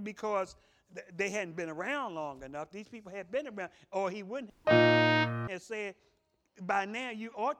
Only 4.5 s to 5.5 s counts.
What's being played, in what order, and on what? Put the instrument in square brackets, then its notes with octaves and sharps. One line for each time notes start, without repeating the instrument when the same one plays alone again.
[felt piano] A#2 D#5 [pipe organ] D#4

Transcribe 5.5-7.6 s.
have said, by now you ought